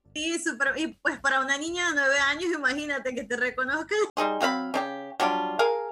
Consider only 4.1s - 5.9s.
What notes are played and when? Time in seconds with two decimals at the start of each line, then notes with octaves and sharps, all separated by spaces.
4.17 G3 D#4 G#4 C6
4.41 F#3 C4 F5 B5
4.74 C#3 D#4 G4
5.20 F#3 G3 D4 F4
5.59 G#4 A#4 F5